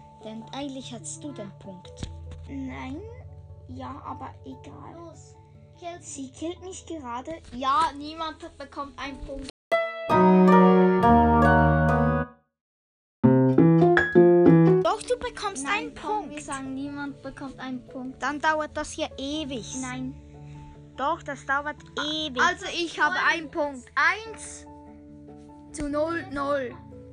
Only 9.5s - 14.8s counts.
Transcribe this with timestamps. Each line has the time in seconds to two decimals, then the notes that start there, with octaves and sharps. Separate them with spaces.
9.72 E5
10.09 F#3 D#4 B5 D#6
10.48 A#4 D5
11.03 D#2 A#3
11.42 C#5 F#5
11.89 B3
13.24 C3
13.58 E3
13.81 F4
13.97 G#6
14.15 F3
14.46 E3
14.67 F#4